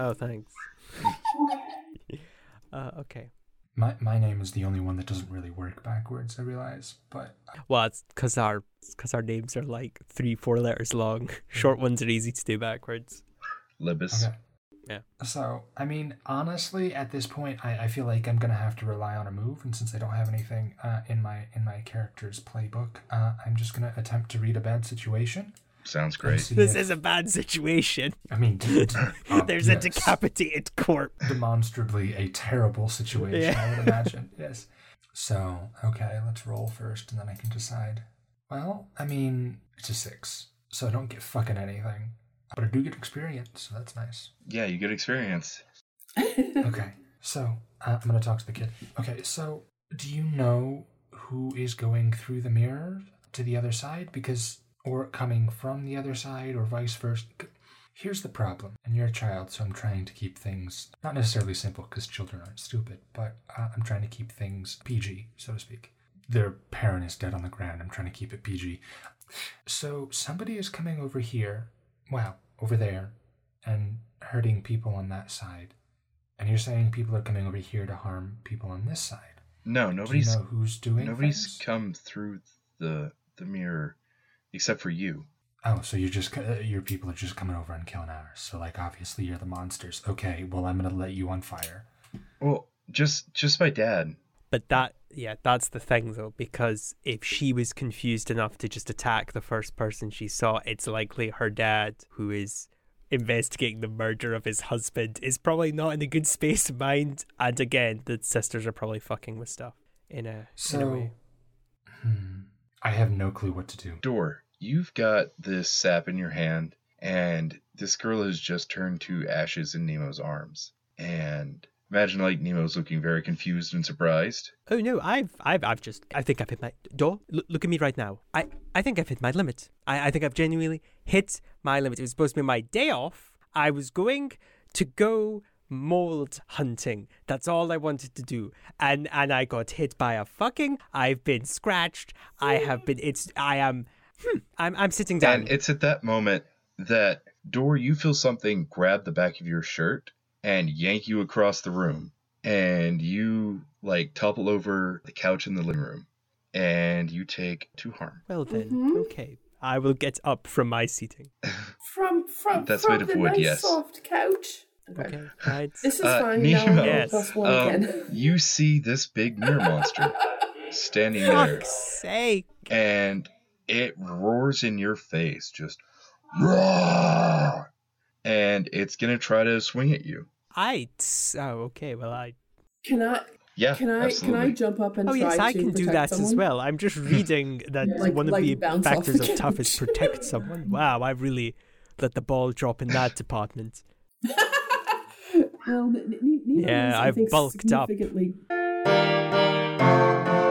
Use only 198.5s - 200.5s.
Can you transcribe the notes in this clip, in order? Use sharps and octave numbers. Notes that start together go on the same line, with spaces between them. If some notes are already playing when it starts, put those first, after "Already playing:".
Already playing: F4 A4
D#3 G3 A#3
D#3 G3 A#3
C3 F3 A3
F3 A3 D4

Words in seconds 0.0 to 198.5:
Oh, thanks. uh, okay. My my name is the only one that doesn't really work backwards. I realize, but Well, it's because our because our names are like three, four letters long. Short ones are easy to do backwards. Libus. okay. Yeah. So I mean, honestly, at this point, I, I feel like I'm gonna have to rely on a move, and since I don't have anything uh, in my in my character's playbook, uh, I'm just gonna attempt to read a bad situation. Sounds and great. This if- is a bad situation. I mean, d- d- uh, There's a decapitated corpse. demonstrably a terrible situation, Yeah. I would imagine. yes. So, okay, let's roll first and then I can decide. Well, I mean, it's a six, so I don't get fucking anything. But I do get experience, so that's nice. Yeah, you get experience. Okay, so uh, I'm going to talk to the kid. Okay, so do you know who is going through the mirror to the other side? Because, or coming from the other side, or vice versa? Here's the problem, and you're a child, so I'm trying to keep things not necessarily simple because children aren't stupid, but uh, I'm trying to keep things PG, so to speak. Their parent is dead on the ground. I'm trying to keep it PG. So somebody is coming over here, well, over there, and hurting people on that side. And you're saying people are coming over here to harm people on this side. No, Do nobody's you know who's doing nobody's things? come through the the mirror except for you. Oh, so you're just uh, your people are just coming over and killing ours. So like obviously you're the monsters. Okay, well I'm gonna let you on fire. Well, just just my dad. But that, yeah, that's the thing though, because if she was confused enough to just attack the first person she saw, it's likely her dad, who is investigating the murder of his husband, is probably not in a good space of mind. And again, the sisters are probably fucking with stuff in a, in a way. hmm, I have no clue what to do. Dor, you've got this sap in your hand, and this girl has just turned to ashes in Nemo's arms. And imagine like Nemo's looking very confused and surprised. Oh no, I've, I've, I've just, I think I've hit my door. L- look at me right now. I, I think I've hit my limit. I, I think I've genuinely hit my limit. It was supposed to be my day off. I was going to go mold hunting. That's all I wanted to do. And, and I got hit by a fucking. I've been scratched. I have been. It's. I am. Hmm, I'm, I'm sitting down. And it's at that moment that Dor, you feel something grab the back of your shirt and yank you across the room. And you like topple over the couch in the living room. And you take two harm. well then, Mhm. okay. I will get up from my seating. From from That's from made of the wood, nice yes. soft couch. Okay, right. This is Uh, fine. Nemo. Now Yes. plus one Um, again. you see this big mirror monster standing there, Fuck's sake. and it roars in your face, just roar, and it's gonna try to swing at you. I. Oh, okay. Well, I. Can I Yeah, can I absolutely. can I jump up and Oh try yes, I to can do that someone? as well. I'm just reading that Yeah, like- one of like the factors the of tough is protect someone. Wow, I really let the ball drop in that department. Well, N- N- N- Yeah, I I've bulked up. significantly.